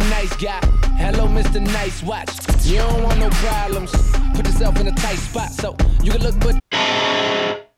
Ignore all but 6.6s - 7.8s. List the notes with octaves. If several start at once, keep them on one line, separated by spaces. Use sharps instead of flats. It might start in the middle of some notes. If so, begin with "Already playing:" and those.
G#4 C5 D#5 E5 A5 A#5